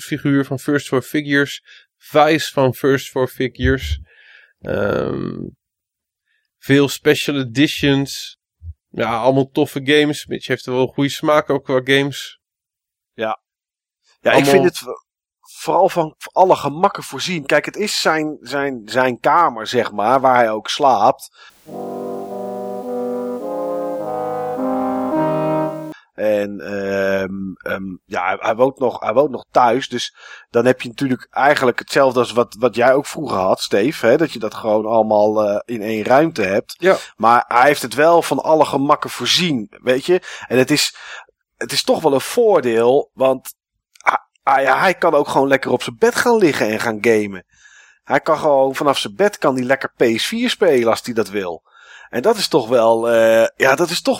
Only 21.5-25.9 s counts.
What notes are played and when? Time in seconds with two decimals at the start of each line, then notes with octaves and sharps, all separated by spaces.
21.67 G2 D#3 G3 B3 F4
22.24 B2 G3 B3
22.81 B2 G3 B3
23.39 F3 G#3 D4 G#4 C5
23.97 G#2 D#3 B3
24.54 G#2 G3 C4
25.11 D#3 G3 C4 D#4